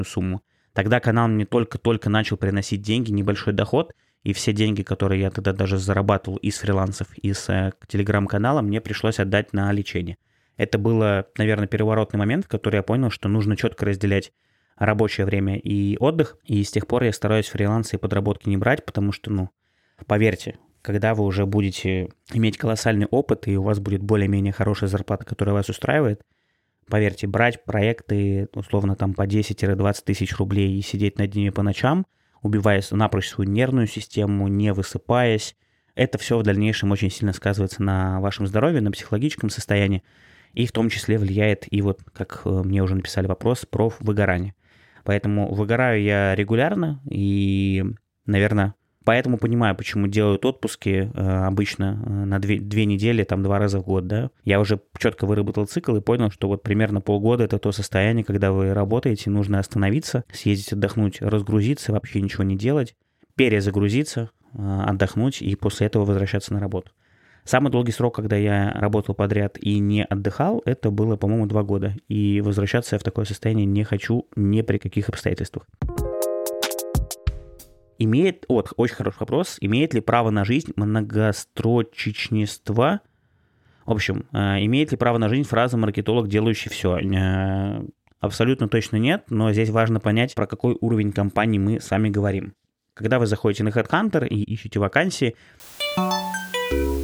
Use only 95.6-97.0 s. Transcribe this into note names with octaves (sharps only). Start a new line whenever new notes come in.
D5
F#3
A5
G6
B4
C#2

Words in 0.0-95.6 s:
сумму. Тогда канал мне только-только начал приносить деньги, небольшой доход, и все деньги, которые я тогда даже зарабатывал из фрилансов, из э, телеграм-канала, мне пришлось отдать на лечение. Это было, наверное, переворотный момент, в который я понял, что нужно четко разделять рабочее время и отдых. И с тех пор я стараюсь фрилансы и подработки не брать, потому что, ну, поверьте, когда вы уже будете иметь колоссальный опыт, и у вас будет более-менее хорошая зарплата, которая вас устраивает, поверьте, брать проекты, условно, там по 10-20 тысяч рублей и сидеть над ними по ночам– убивая напрочь свою нервную систему, не высыпаясь. Это все в дальнейшем очень сильно сказывается на вашем здоровье, на психологическом состоянии, и в том числе влияет и вот, как э, мне уже написали вопрос, про выгорание. Поэтому выгораю я регулярно, и, наверное, Поэтому понимаю, почему делают отпуски э, обычно э, на две, две недели, там два раза в год, да. Я уже четко выработал цикл и понял, что вот примерно полгода это то состояние, когда вы работаете, нужно остановиться, съездить отдохнуть, разгрузиться, вообще ничего не делать, перезагрузиться, э, отдохнуть и после этого возвращаться на работу. Самый долгий срок, когда я работал подряд и не отдыхал, это было, по-моему, два года. И возвращаться я в такое состояние не хочу ни при каких обстоятельствах. Имеет, вот, очень хороший вопрос, имеет ли право на жизнь многострочечничество? В общем, э, имеет ли право на жизнь фраза «маркетолог, делающий все»? Э, абсолютно точно нет, но здесь важно понять, про какой уровень компании мы с вами говорим. Когда вы заходите на HeadHunter и ищете вакансии,